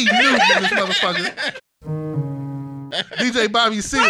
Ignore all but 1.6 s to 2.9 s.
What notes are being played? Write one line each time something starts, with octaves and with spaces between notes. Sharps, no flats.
D#3
C#3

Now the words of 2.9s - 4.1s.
DJ Bobby Welcome Seals.